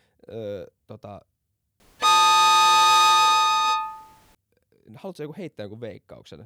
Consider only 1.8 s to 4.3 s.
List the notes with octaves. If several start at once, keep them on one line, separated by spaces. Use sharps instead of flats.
A5 D#6